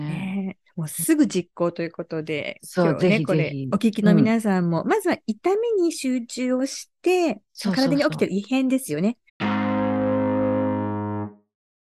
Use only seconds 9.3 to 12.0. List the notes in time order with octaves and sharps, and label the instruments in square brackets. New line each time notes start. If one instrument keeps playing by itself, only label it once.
[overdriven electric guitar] G#2 [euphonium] C4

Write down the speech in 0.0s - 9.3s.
ねえもうすぐ実行ということで、そうね、ぜひこれぜひ、お聞きの皆さんも、まずは痛みに集中をして、そうそうそう体に起きてる異変ですよね。